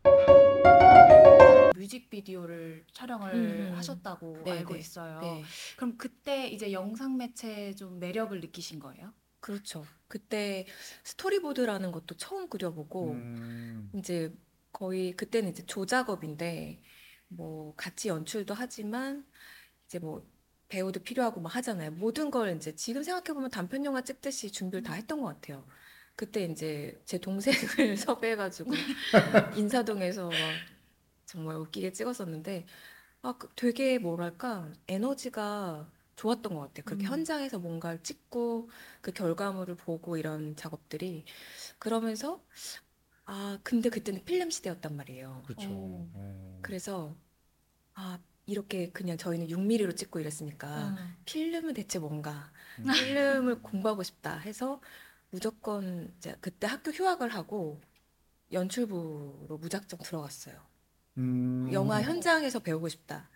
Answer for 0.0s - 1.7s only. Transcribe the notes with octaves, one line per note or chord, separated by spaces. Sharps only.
C#5
C#5
F5
F#5
F#5
F5
D#5
C#5
C5